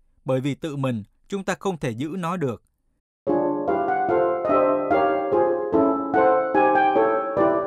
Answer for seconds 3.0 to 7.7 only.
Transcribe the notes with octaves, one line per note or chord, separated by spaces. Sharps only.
D4 F4 G#4 C#5
E4 G4 B4 F5
F#5
F4 A4 C5 F5
D#5
D4 G4 C5 E5
D#4 G4 A#4 C#5 F5
F4 G#4 C5
C#4 E4 A4
E4 A4 C5 F#5
D#4 G4 C5 G#5
G5
E4 A4 C#5
E4 G4 B4 D5